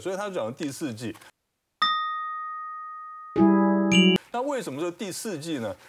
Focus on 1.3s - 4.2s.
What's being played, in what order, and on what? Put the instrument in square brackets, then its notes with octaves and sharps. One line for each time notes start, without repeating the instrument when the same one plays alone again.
[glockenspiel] D#6 A#6
[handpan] G3 E4 G#4
[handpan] F#3 [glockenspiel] D7 F7 F#7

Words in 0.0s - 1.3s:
所以他讲第四季。